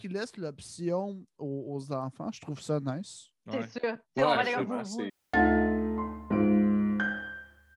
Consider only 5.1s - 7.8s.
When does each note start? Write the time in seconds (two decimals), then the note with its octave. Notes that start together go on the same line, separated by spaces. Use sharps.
5.33 D2 A3 D#4 F4 A6
5.98 C6
6.30 G#2 F4 D7
7.00 G6